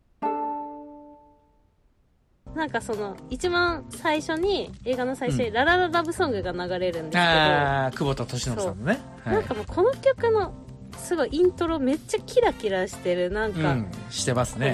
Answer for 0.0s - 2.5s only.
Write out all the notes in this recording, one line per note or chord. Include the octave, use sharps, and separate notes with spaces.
D4 A4 A5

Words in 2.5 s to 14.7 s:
なんかその、一番最初に、映画の最初に、うん。ララララブソングが流れるんですけど、あー、久保田敏信さんのね。はないんかもうこの曲の、すごいイントロめっちゃキラキラしてる、なんか、うん、してますこね。